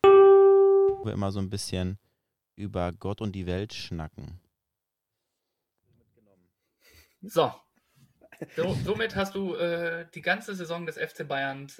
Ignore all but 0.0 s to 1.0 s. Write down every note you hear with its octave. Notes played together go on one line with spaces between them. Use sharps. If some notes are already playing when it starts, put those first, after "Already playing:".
G4